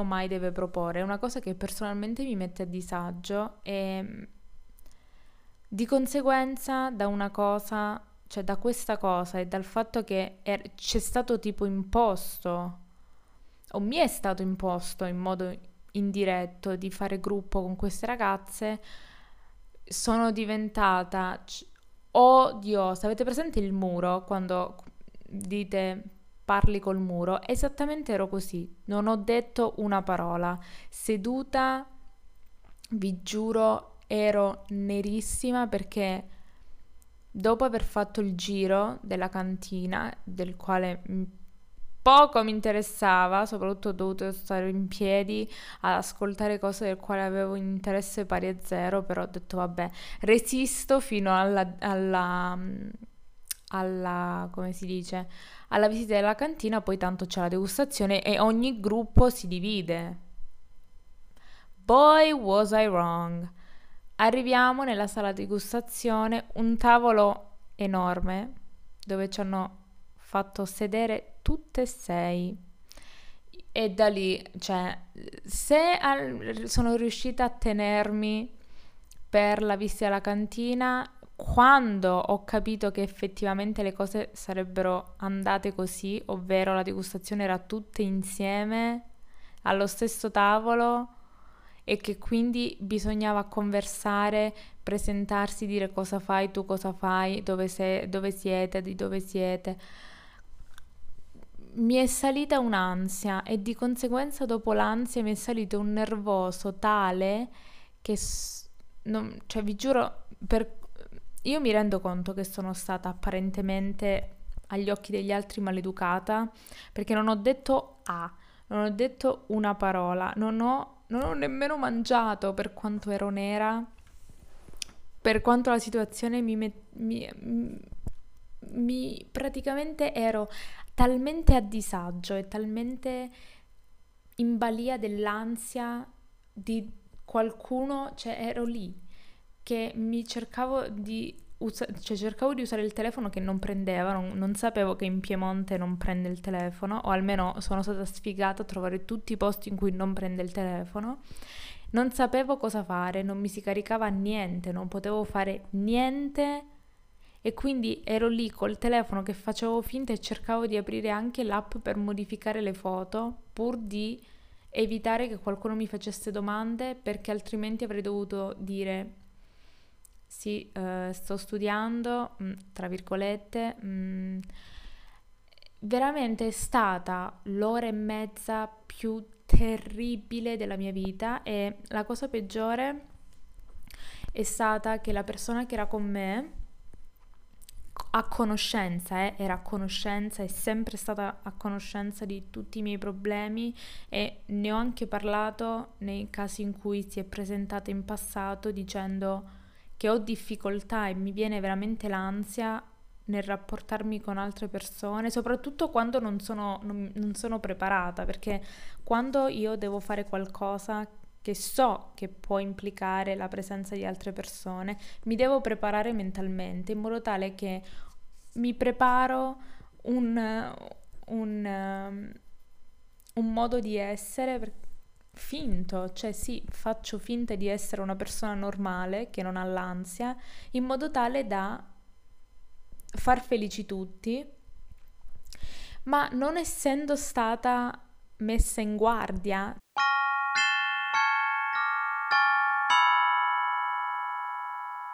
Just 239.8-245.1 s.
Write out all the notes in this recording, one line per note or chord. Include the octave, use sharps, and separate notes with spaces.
G#5 C#6 F6 A#6 D#7
F#6 A6 C7 E7 G7
A5 C#6 F6 G#6 C#7
D6 F6 A#6
G#5 C#6 F6 A6
B5 E6 G#6 C#7 F#7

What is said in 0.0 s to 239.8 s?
mai deve proporre, è una cosa che personalmente mi mette a disagio e di conseguenza da una cosa cioè da questa cosa e dal fatto che er- c'è stato tipo imposto, o mi è stato imposto in modo indiretto di fare gruppo con queste ragazze, sono diventata c- odiosa. Avete presente il muro quando dite parli col muro? Esattamente ero così, non ho detto una parola, seduta, vi giuro, ero nerissima perché dopo aver fatto il giro della cantina, del quale poco mi interessava, soprattutto ho dovuto stare in piedi ad ascoltare cose del quale avevo interesse pari a zero, però ho detto vabbè, resisto fino alla, alla, alla come si dice, alla visita della cantina, poi tanto c'è la degustazione e ogni gruppo si divide. Boy was I wrong. Arriviamo nella sala degustazione, un tavolo enorme dove ci hanno fatto sedere tutte e sei. E da lì, cioè, se al, sono riuscita a tenermi per la visita alla cantina, quando ho capito che effettivamente le cose sarebbero andate così, ovvero la degustazione era tutte insieme allo stesso tavolo, e che quindi bisognava conversare, presentarsi, dire cosa fai, tu? Cosa fai, dove, sei, dove siete, di dove siete. Mi è salita un'ansia e di conseguenza dopo l'ansia mi è salito un nervoso tale che, non, cioè vi giuro, per, io mi rendo conto che sono stata apparentemente agli occhi degli altri maleducata perché non ho detto A, non ho detto una parola, non ho non ho nemmeno mangiato per quanto ero nera, per quanto la situazione mi, mi, mi praticamente ero talmente a disagio e talmente in balia dell'ansia di qualcuno, cioè ero lì che mi cercavo di usa- cioè cercavo di usare il telefono che non prendeva, non, non, sapevo che in Piemonte non prende il telefono, o almeno sono stata sfigata a trovare tutti i posti in cui non prende il telefono. Non sapevo cosa fare, non mi si caricava niente, non potevo fare niente e quindi ero lì col telefono che facevo finta e cercavo di aprire anche l'app per modificare le foto pur di evitare che qualcuno mi facesse domande perché altrimenti avrei dovuto dire sì, uh, sto studiando, mm, tra virgolette, mh, mm, veramente è stata l'ora e mezza più terribile della mia vita e la cosa peggiore è stata che la persona che era con me a conoscenza, eh, era a conoscenza, è sempre stata a conoscenza di tutti i miei problemi e ne ho anche parlato nei casi in cui si è presentata in passato dicendo che ho difficoltà e mi viene veramente l'ansia nel rapportarmi con altre persone, soprattutto quando non sono, non, non sono preparata, perché quando io devo fare qualcosa che so che può implicare la presenza di altre persone, mi devo preparare mentalmente in modo tale che mi preparo un, un, un modo di essere finto, cioè sì, faccio finta di essere una persona normale che non ha l'ansia, in modo tale da far felici tutti, ma non essendo stata messa in guardia